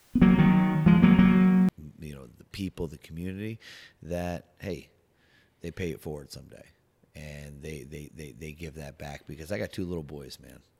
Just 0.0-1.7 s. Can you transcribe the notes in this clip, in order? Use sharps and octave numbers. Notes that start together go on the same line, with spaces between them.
B3
F#3 A#3
D#3 F#3
F3 G#3
F#3 A#3
F#3 A#3